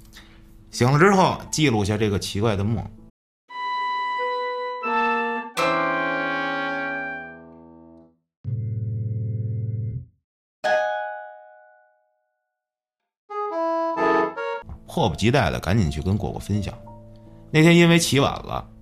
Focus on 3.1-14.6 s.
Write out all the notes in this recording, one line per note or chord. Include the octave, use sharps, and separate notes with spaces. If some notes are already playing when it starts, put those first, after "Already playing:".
B5
B4
A#3 A5 E6
E2 C#4 D4 C5 G5 E6
F#2 A2 C3
D#5 F#5 G#5
G#4
E4
F#2 E3 E4 G#4 A4 A5
A#4 C#5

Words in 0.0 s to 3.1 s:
醒了之后，记录下这个奇怪的梦，